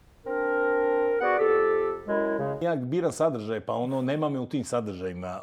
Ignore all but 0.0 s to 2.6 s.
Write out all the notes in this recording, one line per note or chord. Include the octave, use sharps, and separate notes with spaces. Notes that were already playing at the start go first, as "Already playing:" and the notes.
C4 D4 A#4
B3 F#4 G#4 D5 F#5
F2 G4 A4
F#2 G#3 E4
C#3 G#3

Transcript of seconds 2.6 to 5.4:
ja biram sadržaj, pa ono, nema me u tim sadržajima